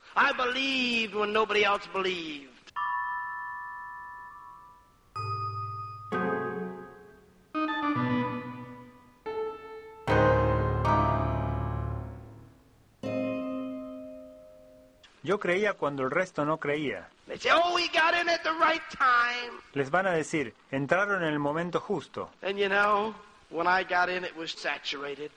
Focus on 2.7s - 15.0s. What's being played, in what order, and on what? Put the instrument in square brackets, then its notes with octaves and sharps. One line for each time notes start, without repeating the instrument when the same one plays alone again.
[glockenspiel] B5 C#6 D6 E6 A6
[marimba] G#2 B2 [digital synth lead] D#6
[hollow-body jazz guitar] C3 F#3 A3 [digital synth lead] G#4 [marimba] C#6 D#6 G6
[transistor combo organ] D#4
A5
D4
B2
B3
[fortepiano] A4
[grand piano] D1 C5 G6 [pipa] D#3 B3 D4 [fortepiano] G#3 D#4
[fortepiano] C#2 D6 [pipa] D#4 E4
[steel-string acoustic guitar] C4 D#5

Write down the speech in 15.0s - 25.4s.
Yo creía cuando el resto no creía. They say, oh, we got in at the right time. Les van a decir, entraron en el momento justo. And you know, when I got in, it was saturated.